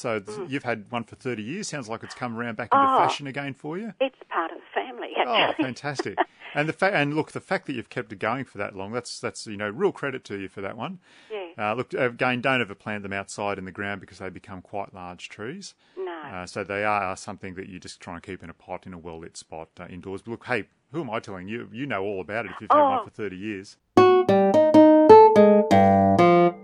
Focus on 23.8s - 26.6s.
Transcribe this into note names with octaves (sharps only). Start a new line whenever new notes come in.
F#4
G3
D#4
D#4
A4
G#3
G2
F3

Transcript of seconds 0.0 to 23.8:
So th- you've had one for thirty years. Sounds like it's come around back into Mm. Oh. fashion again for you. It's part of the family, Oh, fantastic! And the fa- and look, the fact that you've kept it going for that long, that's that's you know real credit to you for that one. Yeah. Uh, look again, don't ever plant them outside in the ground because they become quite large trees. No. Uh, so they are something that you just try and keep in a pot in a well lit spot uh, indoors. But look, hey, who am I telling you? You know all about it if you've had one Oh. for thirty years.